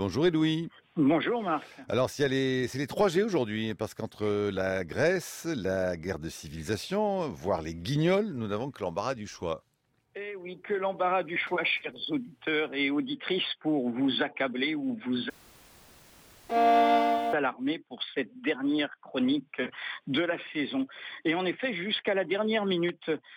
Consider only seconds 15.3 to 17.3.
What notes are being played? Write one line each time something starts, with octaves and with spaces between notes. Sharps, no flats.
A#3 D4